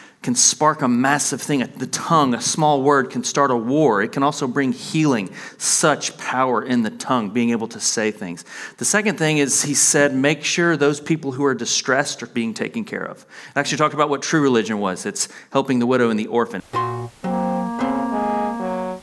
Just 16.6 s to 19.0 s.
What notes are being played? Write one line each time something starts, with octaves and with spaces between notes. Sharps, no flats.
A#2 F#4 C6
F#3 A#3 C4
C#3 B3 C4
G#3
F#3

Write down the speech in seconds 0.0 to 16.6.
can spark a massive thing. The tongue, a small word, can start a war. It can also bring healing. Such power in the tongue, being able to say things. The second thing is, he said, make sure those people who are distressed are being taken care of. I actually talked about what true religion was it's helping the widow and the orphan.